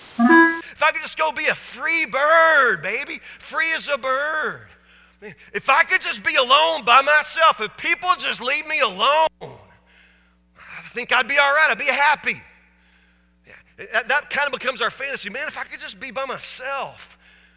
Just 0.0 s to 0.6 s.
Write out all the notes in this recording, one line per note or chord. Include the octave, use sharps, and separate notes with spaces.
A#3
B3
E4